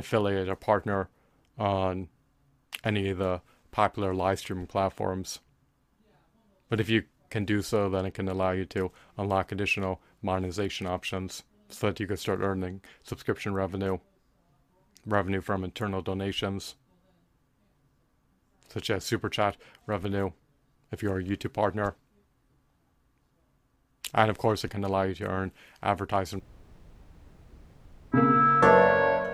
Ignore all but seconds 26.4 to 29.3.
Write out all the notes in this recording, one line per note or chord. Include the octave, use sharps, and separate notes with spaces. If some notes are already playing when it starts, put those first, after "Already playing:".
C#3 A#3 E4
F#1 D4 A#4 B4 C#5 E5